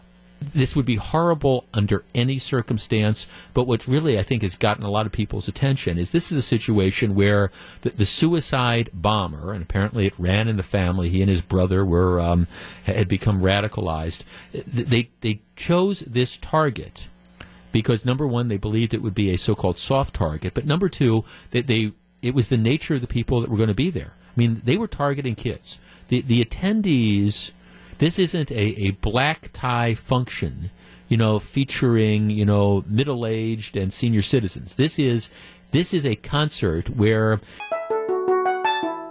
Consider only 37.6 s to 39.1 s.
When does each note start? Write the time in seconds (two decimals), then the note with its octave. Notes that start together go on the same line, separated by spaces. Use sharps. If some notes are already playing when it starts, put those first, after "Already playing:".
Already playing: G#5
37.72 E5
37.90 A4
38.09 F#4
38.28 F#4
38.46 F#5
38.65 A5
38.83 E4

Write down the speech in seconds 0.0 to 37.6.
This would be horrible under any circumstance, but what really I think has gotten a lot of people's attention is this is a situation where the, the suicide bomber, and apparently it ran in the family, he and his brother were um, had become radicalized. They they chose this target because number one, they believed it would be a so-called soft target, but number two, that they it was the nature of the people that were going to be there. I mean, they were targeting kids. The the attendees. This isn't a, a black tie function, you know, featuring you know middle aged and senior citizens. This is this is a concert where